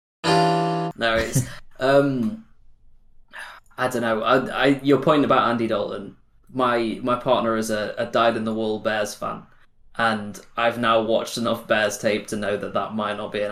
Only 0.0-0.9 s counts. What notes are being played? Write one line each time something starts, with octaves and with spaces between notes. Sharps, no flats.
E3 C#4 D4 F4 G4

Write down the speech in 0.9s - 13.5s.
No, it's um, I don't know. I, I, your point about Andy Dalton. My my partner is a, a dyed in the wool Bears fan, and I've now watched enough Bears tape to know that that might not be an